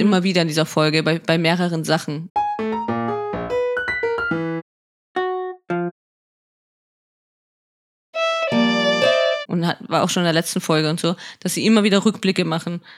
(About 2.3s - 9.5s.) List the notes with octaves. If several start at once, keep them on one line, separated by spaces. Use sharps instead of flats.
G#5
A3
A#5
A#2
G#4
A#1
B4
F#6
B6
A#4
F6
E3
F#4
F3
E5
F3 G3 A#3 D5
C5 D#5 E5